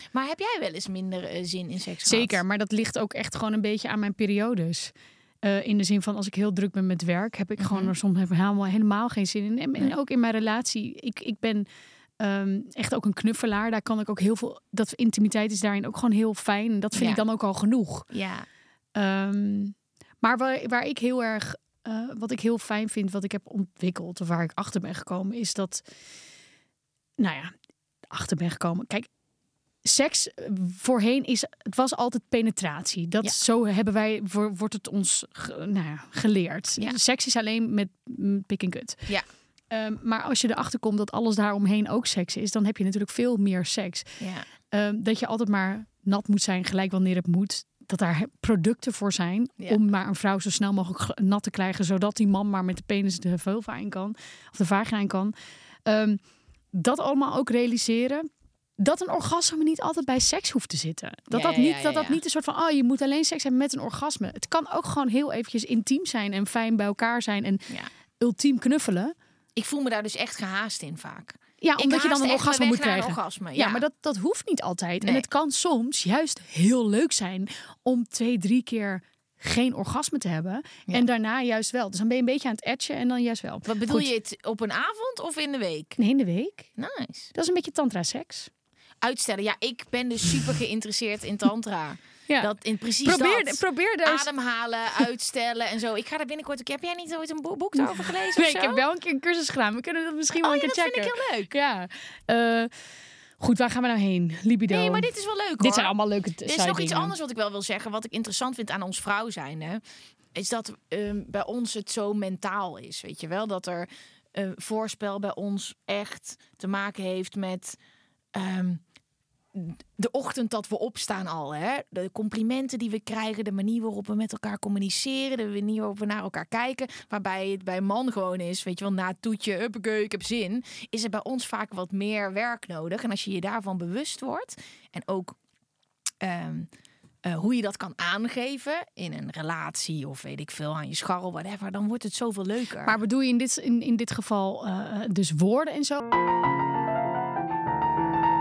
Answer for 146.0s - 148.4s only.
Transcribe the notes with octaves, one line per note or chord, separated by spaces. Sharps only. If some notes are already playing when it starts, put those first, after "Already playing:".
Already playing: A#3
F3 B5
A#5
C#3 B5
A#5
A#3 A5
E5
F5
F3
F#5
E3 G5
A5
D2 A#5
A#5
E3 A5
A5
A#5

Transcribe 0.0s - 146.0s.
Maar heb jij wel eens minder eh, zin in seks gehad? Zeker, maar dat ligt ook echt gewoon een beetje aan mijn periodes. Eh, in de zin van als ik heel druk ben met werk, heb ik Mhm. gewoon er soms helemaal, helemaal geen zin in. En, en ook in mijn relatie. Ik, ik ben ehm, echt ook een knuffelaar. Daar kan ik ook heel veel. Dat intimiteit is daarin ook gewoon heel fijn. En dat vind Ja. ik dan ook al genoeg. Ja. Ehm, maar waar, waar ik heel erg, eh, wat ik heel fijn vind, wat ik heb ontwikkeld, of waar ik achter ben gekomen, is dat, nou ja, achter ben gekomen. Kijk, seks eh, voorheen is, het was altijd penetratie. Dat Ja. zo hebben wij, wo- wordt het ons nou ja, geleerd. Ja. Seks is alleen met pik en kut. Ja. Ehm, maar als je erachter komt dat alles daaromheen ook seks is, dan heb je natuurlijk veel meer seks. Ja. Ehm, dat je altijd maar nat moet zijn, gelijk wanneer het moet. Dat daar producten voor zijn Ja. om maar een vrouw zo snel mogelijk nat te krijgen, zodat die man maar met de penis de vulva in kan of de vagina in kan. Ehm, dat allemaal ook realiseren. Dat een orgasme niet altijd bij seks hoeft te zitten. Dat Ja, dat niet, ja, dat, dat niet een soort van, oh, je moet alleen seks hebben met een orgasme. Het kan ook gewoon heel eventjes intiem zijn en fijn bij elkaar zijn en ultiem knuffelen. Ik voel me daar dus echt gehaast in vaak. Ja, omdat je dan een orgasme me moet krijgen. orgasme, Ja, ja. maar dat, dat hoeft niet altijd. En het kan soms juist heel leuk zijn om twee, drie keer geen orgasme te hebben. En daarna juist wel. Dus dan ben je een beetje aan het etchen en dan juist wel. Wat bedoel Goed. je het op een avond of in de week? Nee, in de week. Nice. Dat is een beetje tantra-seks. Uitstellen. Ja, ik ben dus super geïnteresseerd in tantra. Ja. Dat in precies probeer, dat. probeer eens- Ademhalen, uitstellen en zo. Ik ga daar binnenkort. ook- Heb jij niet ooit een bo- boek daarover gelezen? Nee, of ik heb wel een keer een cursus gedaan. We kunnen dat misschien Oh, wel ja, een dat keer vind checken. ik heel leuk. Ja. Eh, goed, waar gaan we nou heen? Libido. Nee, maar dit is wel leuk hoor. Dit zijn allemaal leuke Er is nog iets anders wat ik wel wil zeggen. Wat ik interessant vind aan ons vrouw zijn. Hè, is dat ehm, bij ons het zo mentaal is. Weet je wel? Dat er een voorspel bij ons echt te maken heeft met. ehm, de ochtend dat we opstaan al, hè? de complimenten die we krijgen, de manier waarop we met elkaar communiceren, de manier waarop we naar elkaar kijken, waarbij het bij een man gewoon is, weet je wel, na het toetje, huppakee, ik heb zin, is er bij ons vaak wat meer werk nodig. En als je je daarvan bewust wordt en ook ehm, eh, hoe je dat kan aangeven in een relatie of weet ik veel aan je scharrel, whatever, dan wordt het zoveel leuker. Maar bedoel je in dit, in, in dit geval eh, dus woorden en zo?